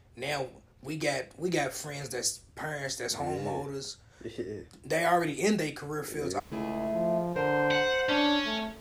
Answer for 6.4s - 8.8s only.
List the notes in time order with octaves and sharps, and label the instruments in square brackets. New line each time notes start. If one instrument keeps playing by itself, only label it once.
[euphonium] C#2 [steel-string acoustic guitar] A3 E4 G#4
[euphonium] F3
[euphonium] D3 [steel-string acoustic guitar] A#4 [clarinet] C5
[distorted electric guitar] F#5
[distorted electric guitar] C#4 [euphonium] D4
[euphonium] A3